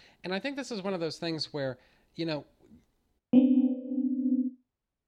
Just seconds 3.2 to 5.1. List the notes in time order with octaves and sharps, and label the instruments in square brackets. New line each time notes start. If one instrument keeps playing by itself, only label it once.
[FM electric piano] B3 C4 D4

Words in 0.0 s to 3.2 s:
And i think this is one of those things where you know